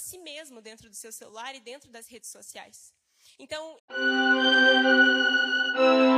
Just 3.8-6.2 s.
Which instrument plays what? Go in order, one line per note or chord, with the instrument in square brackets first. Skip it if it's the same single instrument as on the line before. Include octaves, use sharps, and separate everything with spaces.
[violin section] C4 G4 F#6
G6
F#6
C4 E4 A4 E6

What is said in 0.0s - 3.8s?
si mesmo dentro do seu celular e dentro das redes sociais. Então,